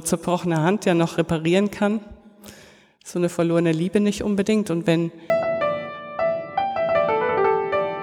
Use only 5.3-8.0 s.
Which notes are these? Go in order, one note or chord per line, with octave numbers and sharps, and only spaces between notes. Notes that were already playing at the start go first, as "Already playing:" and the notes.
Already playing: E5
E5
D5
E5
G5
E5
E5
D5
A4
B4
A4
G4
A4
D5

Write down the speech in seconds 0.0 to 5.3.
zerbrochene Hand ja noch reparieren kann, so eine verlorene Liebe nicht unbedingt. Und wenn